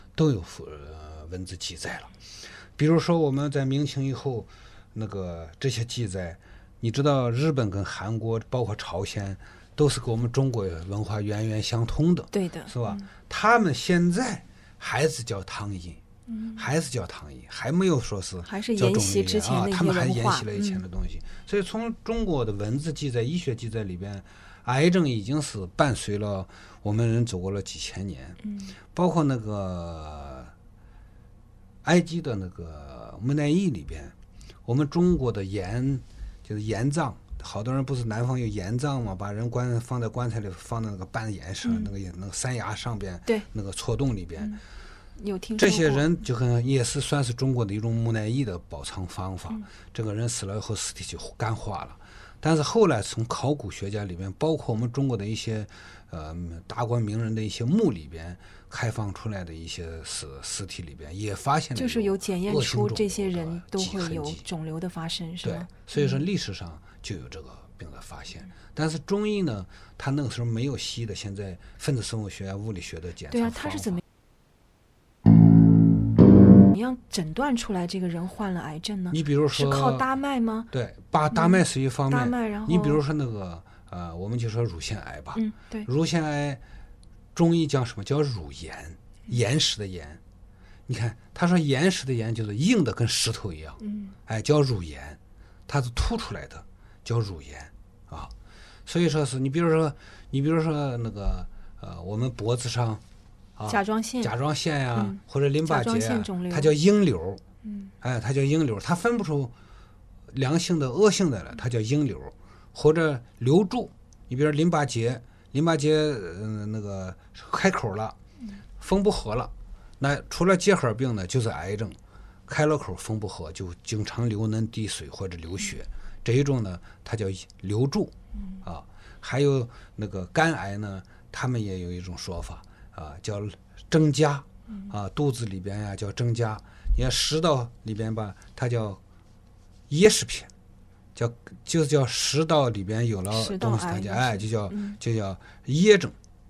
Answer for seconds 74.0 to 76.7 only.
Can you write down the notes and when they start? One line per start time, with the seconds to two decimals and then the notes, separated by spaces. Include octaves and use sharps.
75.26 A1
76.19 B1 G2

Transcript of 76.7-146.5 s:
样诊断出来这个人患了癌症呢？你比如说，是靠搭脉吗？对，把搭脉是一方面。搭脉，然后你比如说那个呃，我们就说乳腺癌吧，嗯，对，乳腺癌中医叫什么？叫乳炎，岩石的岩。你看，他说岩石的岩就是硬的，跟石头一样，嗯哎，叫乳炎，它是凸出来的，叫乳炎啊。所以说是你比如说，你比如说那个呃，我们脖子上啊，甲状腺，甲状腺呀、嗯。或者淋巴结它叫硬瘤，嗯。哎，它叫硬瘤，它分不出良性的、恶性的了，它叫硬瘤，或者瘤柱。你比如说淋巴结，淋巴结嗯、呃、那个开口了，缝不合了，那除了结核病呢，就是癌症，开了口缝不合，就经常流脓滴水或者流血，这一种呢，它叫留住，啊，还有那个肝癌呢，他们也有一种说法啊，叫增加，啊，肚子里边呀叫增加，你看食道里边吧，它叫噎食片，叫就是叫食道里边有了东西，它癌就哎就叫嗯。就叫噎症，